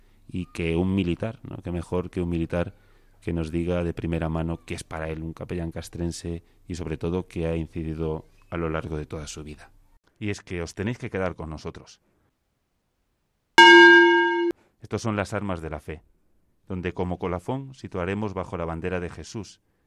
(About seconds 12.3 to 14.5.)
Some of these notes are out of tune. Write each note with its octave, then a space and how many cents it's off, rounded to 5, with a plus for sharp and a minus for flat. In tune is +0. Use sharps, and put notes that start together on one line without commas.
F4 -30